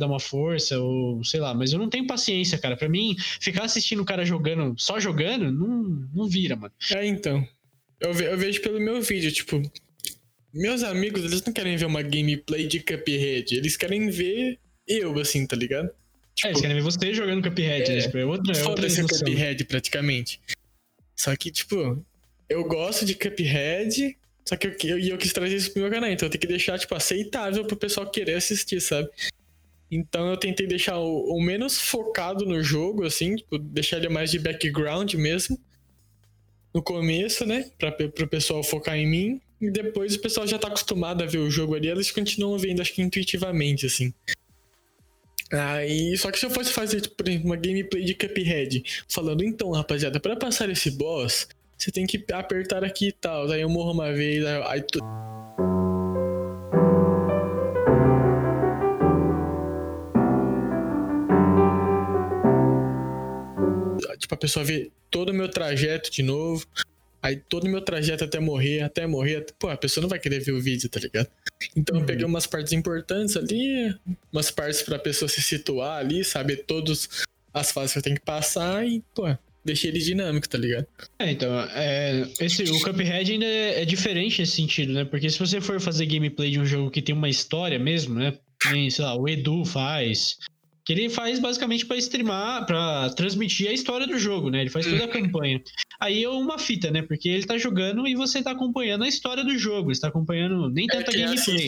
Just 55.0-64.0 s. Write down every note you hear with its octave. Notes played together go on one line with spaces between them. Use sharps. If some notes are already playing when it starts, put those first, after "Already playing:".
Already playing: A2
F#2 F#3
C5
F#2 E3 G3
D5
C5
B4
D2 C3 F#3 A4
G4
F#4
E4
F#4
G4
E2 D3 F#3 G4
F#4
C2 B2 G3
E4
D4
D4
F#2 D3 G3 F#4
G4
G4
F#4
F#4
C2 C3 G3 E4
G2 D4
F#3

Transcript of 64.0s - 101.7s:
tipo, a pessoa vê todo o meu trajeto de novo. Aí todo o meu trajeto até morrer, até morrer, pô, a pessoa não vai querer ver o vídeo, tá ligado? Então uhum. eu peguei umas partes importantes ali, umas partes pra pessoa se situar ali, saber todas as fases que eu tenho que passar e, pô, deixei ele dinâmico, tá ligado? É, então, é, esse, o Cuphead ainda é, é, diferente nesse sentido, né? Porque se você for fazer gameplay de um jogo que tem uma história mesmo, né? Tem, sei lá, o Edu faz. Que ele faz basicamente para streamar, para transmitir a história do jogo, né? Ele faz toda a campanha. Aí é uma fita, né? Porque ele tá jogando e você tá acompanhando a história do jogo. Você tá acompanhando nem tanta é gameplay.